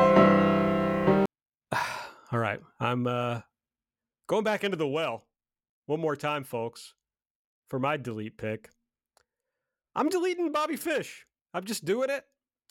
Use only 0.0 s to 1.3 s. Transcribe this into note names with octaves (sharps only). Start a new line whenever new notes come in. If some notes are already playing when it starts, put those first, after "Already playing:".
Already playing: G2 E3 G3 C5 E5 F#5
G2 E3 G3 E5
D#3 G3